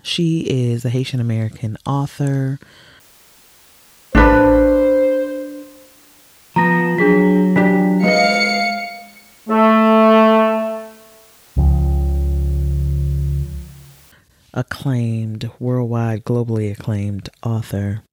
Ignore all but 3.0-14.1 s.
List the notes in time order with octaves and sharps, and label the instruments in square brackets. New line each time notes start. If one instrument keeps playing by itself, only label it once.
[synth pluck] A1 [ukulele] D4 B4 [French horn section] C5
[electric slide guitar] F3 B3 [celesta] A#5 A#6
[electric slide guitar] F#3 [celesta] D4 G#4 B6
[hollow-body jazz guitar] E3 D4 G4 [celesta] F4 B6
[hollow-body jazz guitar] G#3 B4 D#5 [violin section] F5 C#7
[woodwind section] A3
[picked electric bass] C#2 C#3 F3